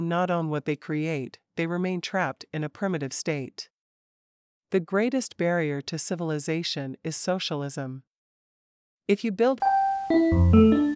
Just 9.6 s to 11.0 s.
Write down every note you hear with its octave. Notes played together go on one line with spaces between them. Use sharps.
G5
E4
F2
A3
D4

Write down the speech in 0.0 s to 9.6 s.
not own what they create, they remain trapped in a primitive state. The greatest barrier to civilization is socialism. If you build